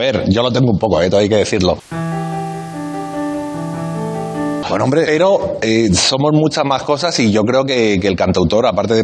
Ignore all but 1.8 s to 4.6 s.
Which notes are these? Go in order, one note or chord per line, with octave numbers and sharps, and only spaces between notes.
E3
G4
G4
G4
D4
G4
D4
D4
E3
E3
A3
G4
D4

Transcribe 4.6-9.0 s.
Bueno, hombre. Pero eh, somos muchas más cosas y yo creo que, que el cantautor, aparte de